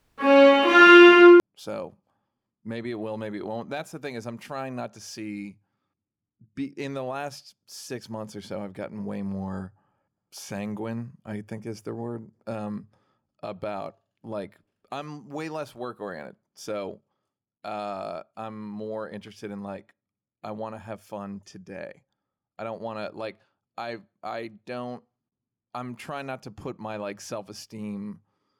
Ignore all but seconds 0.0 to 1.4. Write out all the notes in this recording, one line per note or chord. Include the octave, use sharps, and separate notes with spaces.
C#4
F4